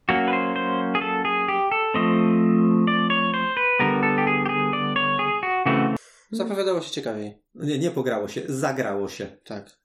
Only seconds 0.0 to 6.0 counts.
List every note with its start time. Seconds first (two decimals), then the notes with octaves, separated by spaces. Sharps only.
0.09 F#3 A#3 C#4 F#4
0.28 B4
0.33 C5
0.56 C5
0.95 G#4
1.01 A4
1.25 G#4
1.48 G4
1.72 A4
1.94 F3 A3 C4 D#5
2.87 D5
3.10 C#5
3.34 C5
3.57 B4
3.79 D3 G3 B3 A#4
4.03 A4
4.18 G4
4.27 G#4
4.46 G4
4.49 G#4
4.73 D5
4.96 C#5
5.19 G#4
5.43 F#4
5.66 C#3 E3 A3 C4 F#4